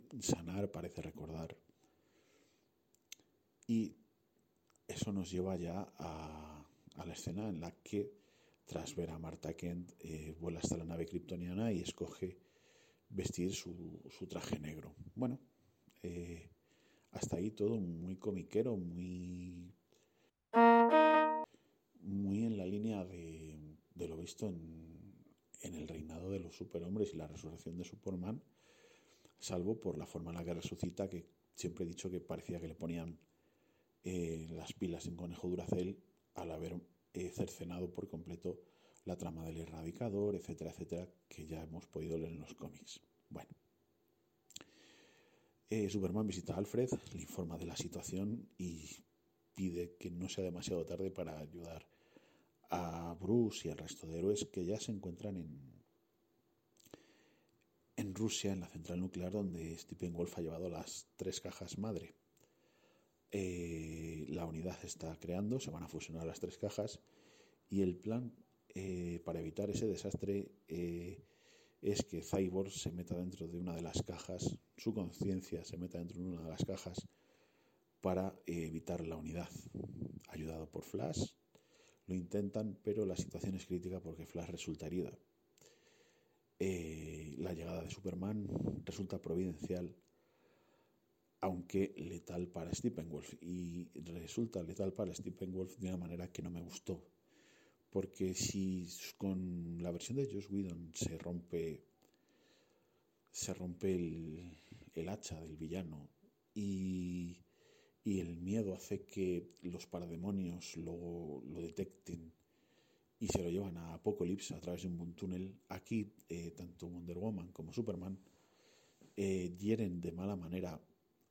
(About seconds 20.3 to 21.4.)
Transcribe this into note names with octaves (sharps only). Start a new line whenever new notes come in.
A#3
D#4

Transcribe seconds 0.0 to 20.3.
sanar, parece recordar. Y eso nos lleva ya a, la escena en la que, tras ver a Marta Kent, eh, vuela hasta la nave kryptoniana y escoge vestir su, traje negro. Bueno, eh, hasta ahí todo muy comiquero, muy,